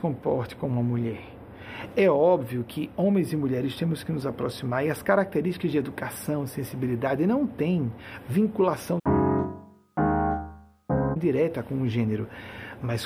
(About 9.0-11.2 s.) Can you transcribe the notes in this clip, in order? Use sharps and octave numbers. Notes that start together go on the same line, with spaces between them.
F#2 C#3 G#3 D#4
D#2 D#3 G#3
C#2 C#3 G#3 C4